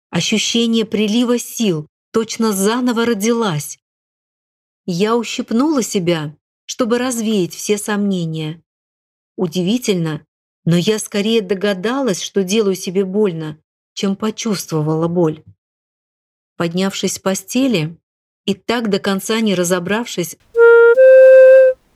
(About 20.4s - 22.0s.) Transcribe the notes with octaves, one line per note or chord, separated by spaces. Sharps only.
A#4
C5